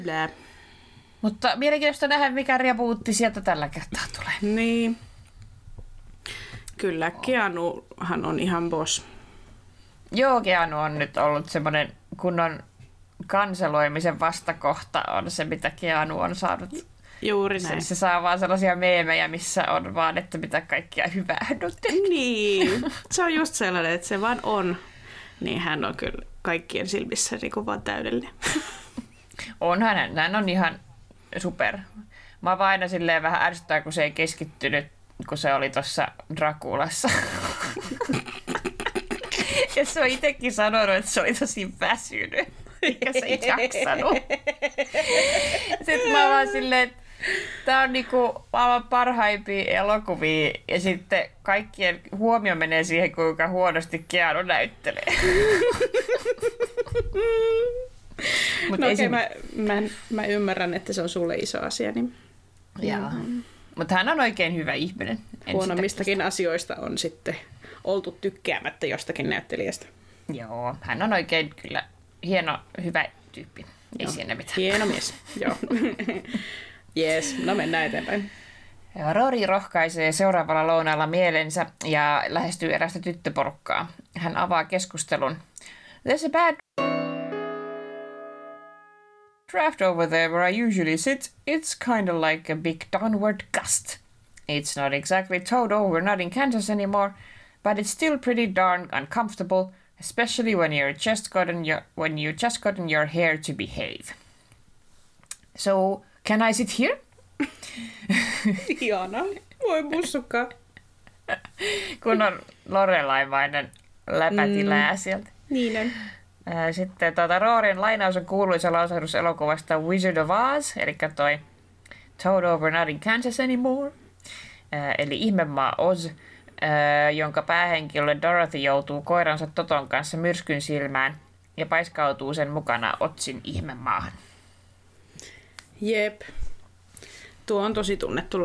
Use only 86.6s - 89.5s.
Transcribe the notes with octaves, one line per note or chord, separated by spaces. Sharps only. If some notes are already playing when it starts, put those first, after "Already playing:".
E3 C4 D4 C#5 E5
G#4